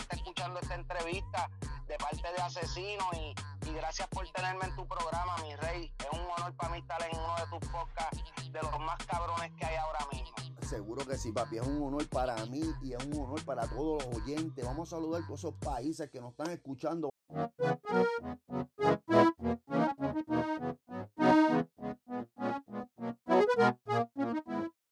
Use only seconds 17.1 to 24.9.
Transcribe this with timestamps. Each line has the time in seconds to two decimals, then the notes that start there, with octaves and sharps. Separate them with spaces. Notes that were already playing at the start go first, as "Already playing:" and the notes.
17.31 F#2 D#3 F#3 A#3
17.61 C#3 E3 B3 B4
17.86 G#4
17.91 B2 F#3 B3 A#4
18.21 E2 C#3 G#3 B3
18.50 E2 C#3 F#3 B3
18.80 F#2 C#3 E3 G#3 G#4
19.10 A#2 G#3 B3 E4
19.40 E2 B2 A#3
19.70 C#3 E3 A#3 C#4
19.78 D#4
19.86 C#4
20.00 E2 C#3 G#3 C#4
20.15 D#4
20.30 E2 B2 A#3 D#4
20.60 F#2 C#3 E3 B3
20.90 G#2 F#3 B3
21.19 C#3 F#3 B3 D#4
21.49 C#3 E3 G#3 B3
21.79 E2 C#3 G#3 B3
22.09 A#2 G#3 B3
22.39 A#2 G#3 B3 C#4
22.69 A#2 G#3 B3
22.99 B2 F#3 A#3
23.28 B2 F#3 B3 E4
23.39 G#4
23.48 B4
23.58 B2 G#3 B3 A#4
23.88 A#2 A#3 G#4
24.18 A#2 C#4
24.22 A#3
24.33 D#4
24.48 G#2 D#3 G#3 B3 E4